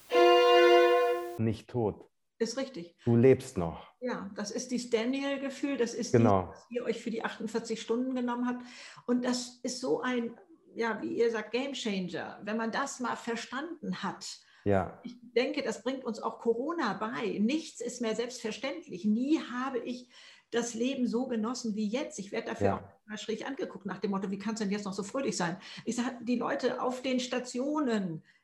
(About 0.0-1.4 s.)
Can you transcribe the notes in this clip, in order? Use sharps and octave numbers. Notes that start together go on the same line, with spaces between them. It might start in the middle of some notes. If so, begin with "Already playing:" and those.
F4 B4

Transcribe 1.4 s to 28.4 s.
nicht tot. Ist richtig. Du lebst noch. Ja, das ist dieses Daniel-Gefühl, das ist genau. das, was ihr euch für die 48 Stunden genommen habt. Und das ist so ein, ja, wie ihr sagt, Game Changer. Wenn man das mal verstanden hat, ja. Ich denke, das bringt uns auch Corona bei. Nichts ist mehr selbstverständlich. Nie habe ich das Leben so genossen wie jetzt. Ich werde dafür ja. auch mal schräg angeguckt nach dem Motto, wie kann es denn jetzt noch so fröhlich sein? Ich sage, die Leute auf den Stationen,